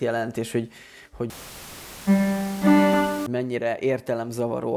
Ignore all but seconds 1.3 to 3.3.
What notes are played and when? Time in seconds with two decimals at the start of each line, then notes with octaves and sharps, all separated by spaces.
2.07 G3
2.63 G3 D4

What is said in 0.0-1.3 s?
jelent, és hogy, hogy